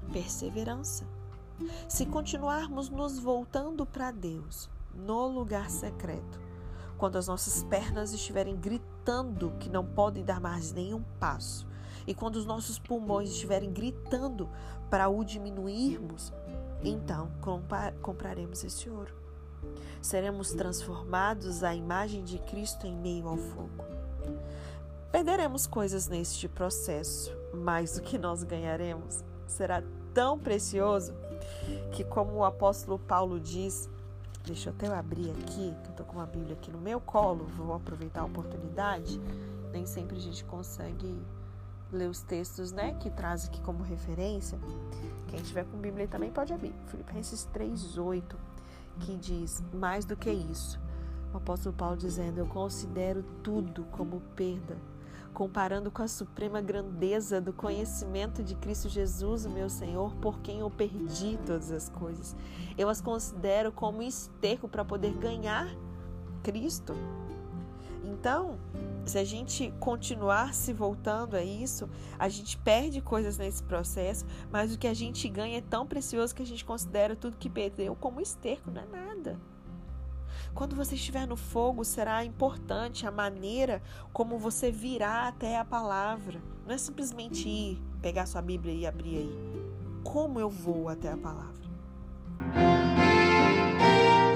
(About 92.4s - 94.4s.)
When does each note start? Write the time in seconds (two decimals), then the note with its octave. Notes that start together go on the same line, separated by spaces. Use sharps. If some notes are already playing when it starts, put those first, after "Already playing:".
Already playing: E2 C3 F3
92.55 E2 C3 F3 F4
92.97 F2 D3 G3 C4 F4 A4
93.38 F2 D3 G3 C4
93.80 A#2 F3 C4 E4 G4 A#4